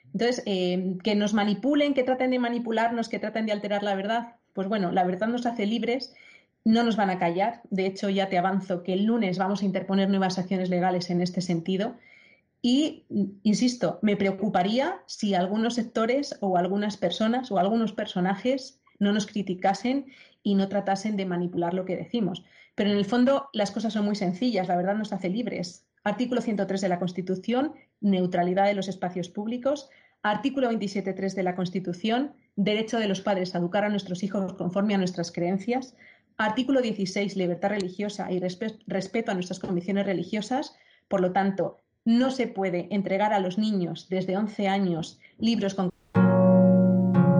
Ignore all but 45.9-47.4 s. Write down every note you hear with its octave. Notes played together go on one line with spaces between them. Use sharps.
A#2 F#3 A#3 C#4
C#3 F3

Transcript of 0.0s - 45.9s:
Entonces, eh, que nos manipulen, que traten de manipularnos, que traten de alterar la verdad, pues bueno, la verdad nos hace libres. No nos van a callar. De hecho, ya te avanzo que el lunes vamos a interponer nuevas acciones legales en este sentido y, insisto, me preocuparía si algunos sectores o algunas personas o algunos personajes no nos criticasen y no tratasen de manipular lo que decimos. Pero en el fondo las cosas son muy sencillas, la verdad nos hace libres. Artículo 103 de la Constitución, neutralidad de los espacios públicos. Artículo 27.3 de la Constitución, derecho de los padres a educar a nuestros hijos conforme a nuestras creencias. Artículo 16, libertad religiosa y respeto a nuestras convicciones religiosas. Por lo tanto, no se puede entregar a los niños desde 11 años libros con